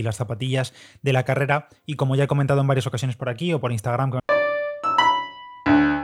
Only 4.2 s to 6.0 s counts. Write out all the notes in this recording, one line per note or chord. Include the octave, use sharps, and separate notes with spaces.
D5
E6
B5
D2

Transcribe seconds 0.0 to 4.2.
las zapatillas de la carrera. Y como ya he comentado en varias ocasiones por aquí o por Instagram, que me